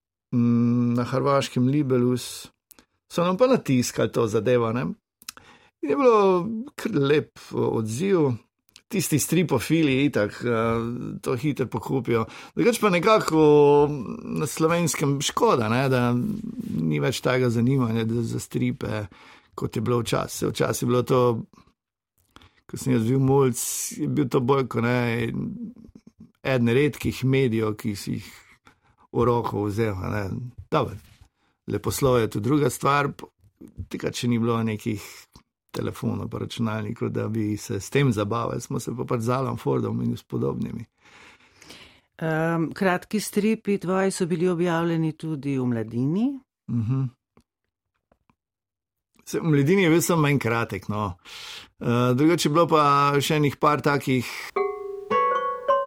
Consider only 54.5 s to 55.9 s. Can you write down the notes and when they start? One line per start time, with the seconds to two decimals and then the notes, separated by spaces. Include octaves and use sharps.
54.56 G4 G#4 F#5
55.10 A4 B4 C#5
55.31 C5 C#6
55.68 C#5 C6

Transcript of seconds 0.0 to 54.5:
mm, na hrvaškem Libelus, so nam pa natiskali to zadevo. Ne? In je bilo kar lep odziv. tisti stripofili, itak uh, to hitro pokupijo. Drugač pa nekako na slovenskem škoda, ne, da ni več tega zanimanja za stripe, kot je bilo včasih. Včasih je bilo to, ko sem jaz bil mulj, je bil to bolj kot eden redkih medijev, ki si jih v roko vzel. Lepo slovo je tu druga stvar, tega, če ni bilo nekih telefonov, pa računalnikov, da bi se s tem zabavali, smo se pa pač z Alan Fordom in s podobnimi. Um, kratki stripi tvoji so bili objavljeni tudi v mladini. Uh mhm. -huh. Se, v mladini je bil samo en kratek. No. Uh, drugače je bilo pa še enih par takih,